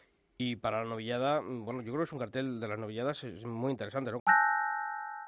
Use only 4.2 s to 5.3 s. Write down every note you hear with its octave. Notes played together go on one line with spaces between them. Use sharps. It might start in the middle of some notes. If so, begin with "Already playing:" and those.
G#5 A5 E6 F#6 G6 A#6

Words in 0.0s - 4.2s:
Y para la novillada, mm, bueno, yo creo que es un cartel de las novilladas es muy interesante, ¿no?